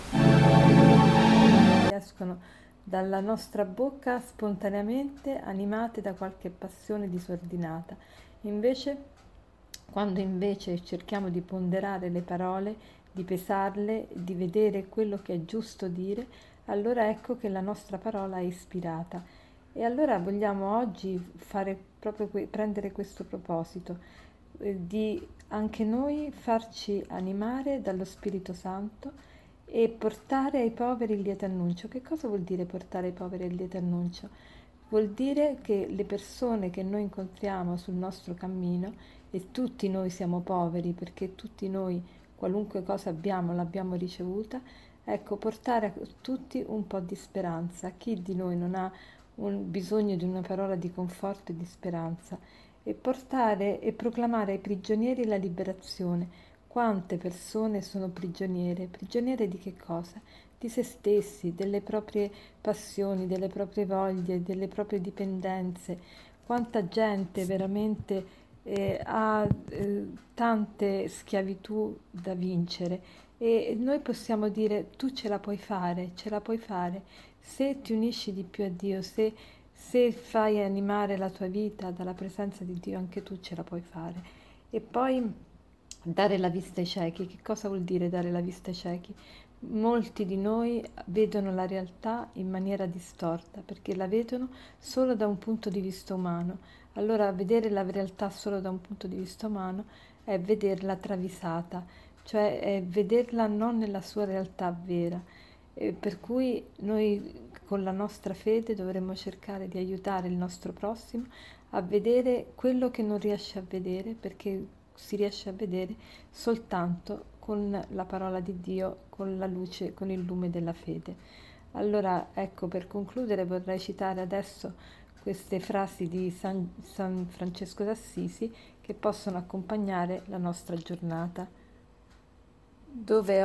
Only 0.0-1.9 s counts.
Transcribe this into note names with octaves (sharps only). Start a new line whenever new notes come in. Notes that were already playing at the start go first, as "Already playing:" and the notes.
F2 C#3 E3 A3 C#4 G5 A5
G5 A5
G#5 A#5
G#2 D#3 F#3 A#3 G5 A5